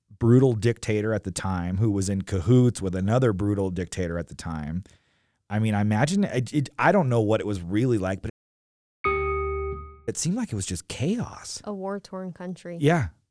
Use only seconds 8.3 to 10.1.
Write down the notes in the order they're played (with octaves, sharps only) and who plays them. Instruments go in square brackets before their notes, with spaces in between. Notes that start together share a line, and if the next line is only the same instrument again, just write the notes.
[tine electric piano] D2 G4 D#6 C#7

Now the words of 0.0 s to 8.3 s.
brutal dictator at the time who was in cahoots with another brutal dictator at the time i mean i imagine it, it, i don't know what it was really like but